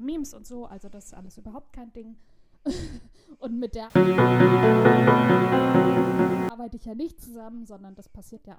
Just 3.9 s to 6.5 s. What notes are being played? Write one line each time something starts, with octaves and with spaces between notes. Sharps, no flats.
F#3
B2
F#3
A3
B2
B2
F#3
C4
F#3
F#3
F#3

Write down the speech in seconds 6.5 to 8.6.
arbeite ich ja nicht zusammen, sondern das passiert ja